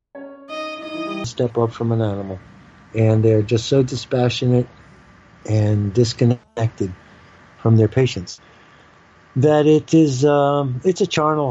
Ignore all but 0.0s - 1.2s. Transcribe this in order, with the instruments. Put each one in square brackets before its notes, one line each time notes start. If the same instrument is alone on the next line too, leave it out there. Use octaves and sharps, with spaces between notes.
[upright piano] C#4 C#5
[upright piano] D#4 [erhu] D#5
[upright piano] E4
[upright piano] D#4 [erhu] D#5
[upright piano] E3 E4
G3 G4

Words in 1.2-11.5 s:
step up from an animal. And they're just so dispassionate and disconnected from their patients that it is um, it's a charnel